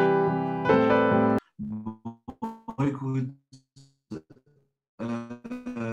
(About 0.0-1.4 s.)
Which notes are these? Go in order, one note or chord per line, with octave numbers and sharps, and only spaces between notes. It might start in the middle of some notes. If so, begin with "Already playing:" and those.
Already playing: C3 E3 G3 G4 B4
C3 E3 G3
B4
A2 G3 C4 A4 C5
B4 D5
A2 G3 C4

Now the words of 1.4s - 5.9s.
Bon, écoute, euh,